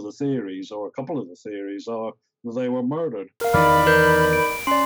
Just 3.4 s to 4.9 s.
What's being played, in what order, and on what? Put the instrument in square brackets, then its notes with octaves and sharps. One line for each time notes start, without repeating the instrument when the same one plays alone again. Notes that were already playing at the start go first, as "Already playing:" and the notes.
[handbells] A#4 F5
[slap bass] E2 D#3 E3 [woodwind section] D#4 D5 B5 [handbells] F6
[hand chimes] A#4 B4 G6
[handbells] D7
[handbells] C#4 D5 [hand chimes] C6